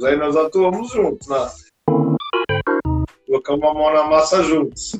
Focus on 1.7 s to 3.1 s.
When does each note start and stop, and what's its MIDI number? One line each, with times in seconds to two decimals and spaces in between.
1.88 2.17 50
1.88 2.17 51
1.88 2.17 58
1.88 2.17 60
1.88 2.17 61
1.88 2.17 64
2.20 2.30 86
2.33 2.44 65
2.33 2.44 66
2.33 2.44 70
2.33 2.44 80
2.33 2.44 83
2.49 2.61 44
2.49 2.61 50
2.49 2.61 72
2.49 2.61 79
2.49 2.61 83
2.67 2.80 62
2.67 2.80 64
2.67 2.80 66
2.67 2.80 70
2.67 2.80 72
2.85 3.04 39
2.85 3.04 48
2.85 3.04 63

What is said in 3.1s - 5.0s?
colocamos a mão na massa juntos.